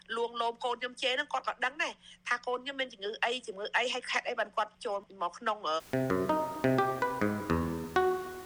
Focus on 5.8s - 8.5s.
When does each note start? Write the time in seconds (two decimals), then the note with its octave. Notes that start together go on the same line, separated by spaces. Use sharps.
5.93 C3
6.10 F#2
6.29 D#4
6.64 C3
6.78 G4
7.02 B4
7.21 G#2
7.50 E2
7.96 F#4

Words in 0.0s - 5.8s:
លួងលោមកូនខ្ញុំជេហ្នឹងគាត់ក៏ដឹងដែរថាកូនខ្ញុំមានជំងឺអីជំងឺអីហើយខេតអីបានគាត់ចូលមកក្នុង